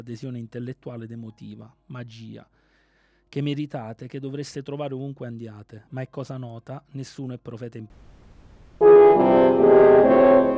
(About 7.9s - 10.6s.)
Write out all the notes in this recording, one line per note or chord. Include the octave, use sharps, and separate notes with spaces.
D3 E3 F4 G#4
G2 C3 F3 G3
E2 C3 A3 G4 G#4 D#5
D2 A2 F3 C4 C#5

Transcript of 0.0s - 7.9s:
adesione intellettuale ed emotiva, magia, che meritate, che dovreste trovare ovunque andiate, ma è cosa nota, nessuno è profeta in